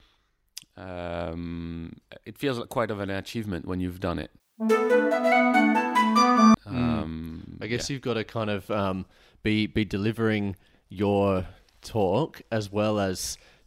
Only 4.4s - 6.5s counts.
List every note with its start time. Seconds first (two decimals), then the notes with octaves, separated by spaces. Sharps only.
4.60 A3
4.69 B3 A4
4.90 A3 D4 B4
5.02 A3
5.11 B3 E5
5.24 E5
5.32 B3 F#5
5.53 A3 D4 F#5
5.74 B3 E4 A5
5.95 A3 B5
6.16 B3 D6
6.37 A3 D6